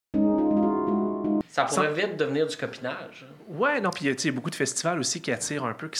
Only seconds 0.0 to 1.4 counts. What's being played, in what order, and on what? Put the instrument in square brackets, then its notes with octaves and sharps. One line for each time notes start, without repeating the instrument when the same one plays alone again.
[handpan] G#3 C#4 D#4
D#4 F4
G#3
F4
E4 F#4
G#3 E4 F#4
G#3 D#4 F4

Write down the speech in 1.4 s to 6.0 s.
Ça pourrait vite devenir du copinage. Ouais, non, puis il y a beaucoup de festivals aussi qui attirent un peu, qui